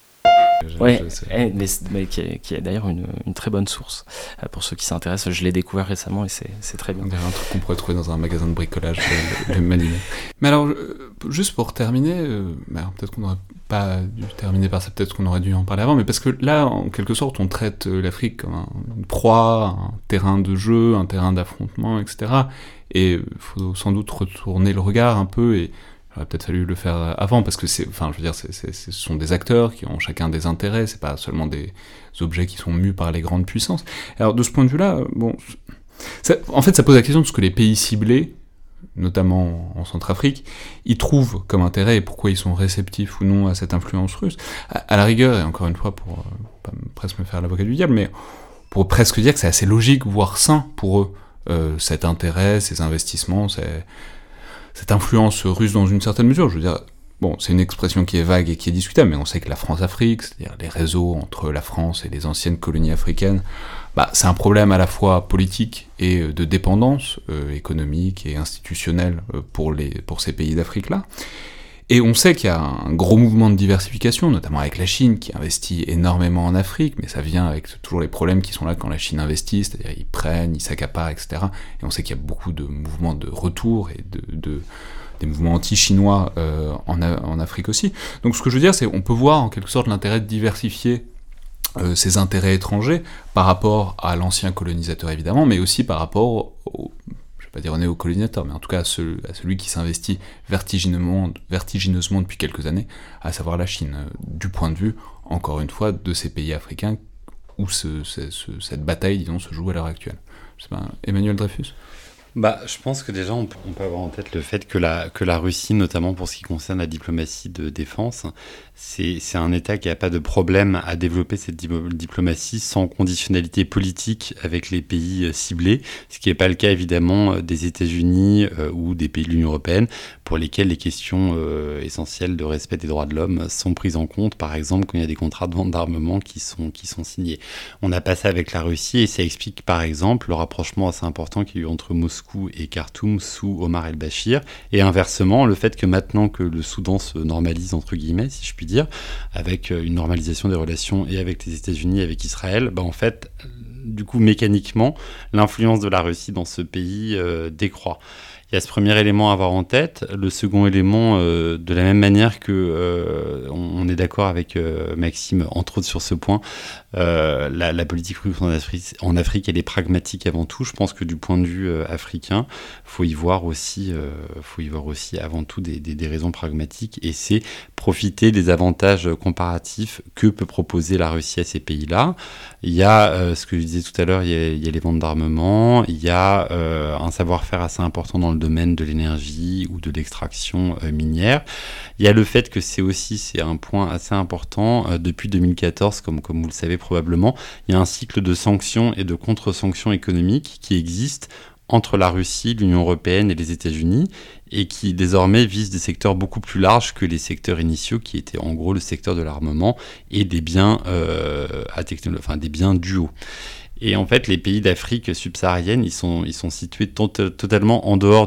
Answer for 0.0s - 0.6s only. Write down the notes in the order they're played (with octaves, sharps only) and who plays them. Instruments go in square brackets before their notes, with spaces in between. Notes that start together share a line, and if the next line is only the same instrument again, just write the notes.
[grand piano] F5